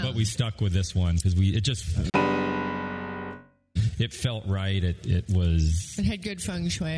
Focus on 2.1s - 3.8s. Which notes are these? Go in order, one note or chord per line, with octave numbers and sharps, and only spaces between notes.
F#1 G3 B3 D4 B5 D#7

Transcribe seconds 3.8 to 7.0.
it felt right. It it was it had good feng shui.